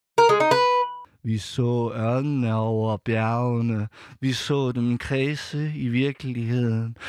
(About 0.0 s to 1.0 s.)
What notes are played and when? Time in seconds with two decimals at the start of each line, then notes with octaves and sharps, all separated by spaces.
0.18 A#4
0.29 G#3
0.40 D#4
0.51 B4